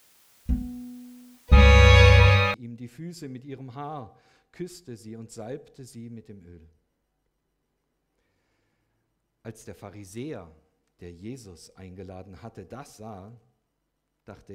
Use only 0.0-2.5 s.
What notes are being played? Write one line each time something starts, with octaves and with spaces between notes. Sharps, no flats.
B3
C#2 G2 G3 B4 C#5 G#5 D#6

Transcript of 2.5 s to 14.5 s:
ihm die Füße mit ihrem Haar, küsste sie und salbte sie mit dem Öl. Als der Pharisäer, der Jesus eingeladen hatte, das sah, dachte